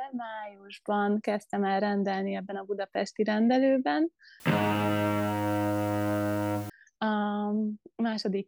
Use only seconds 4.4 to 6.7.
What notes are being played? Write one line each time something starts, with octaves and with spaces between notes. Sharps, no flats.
D2 G#2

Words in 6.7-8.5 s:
a második